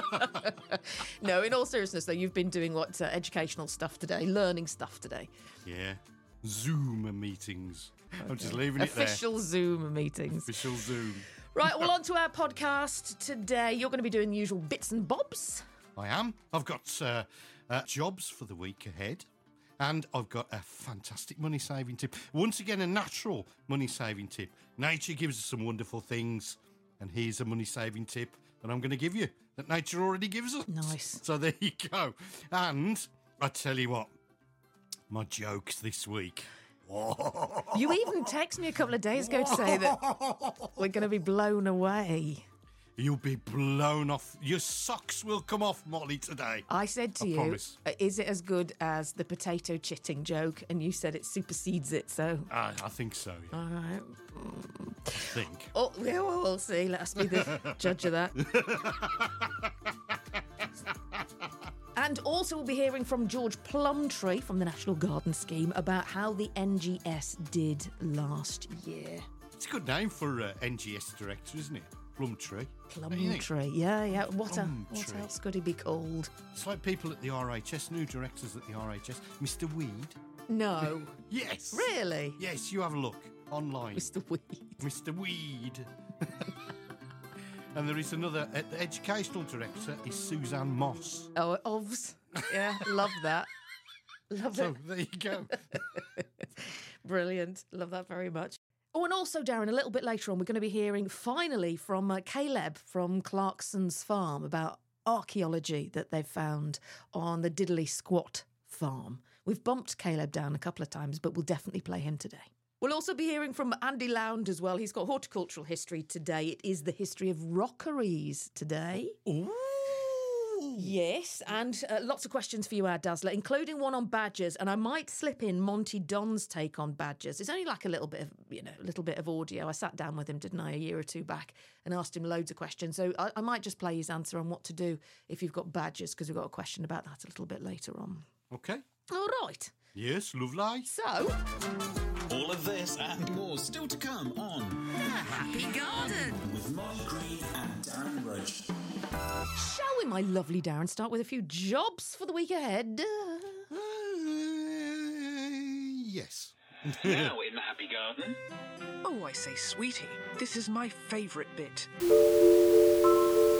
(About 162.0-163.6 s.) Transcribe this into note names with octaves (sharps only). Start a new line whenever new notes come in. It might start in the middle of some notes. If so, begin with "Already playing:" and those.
Already playing: F4
A4 D5
F4
A4 D5
F4 C6 E6
A4 D5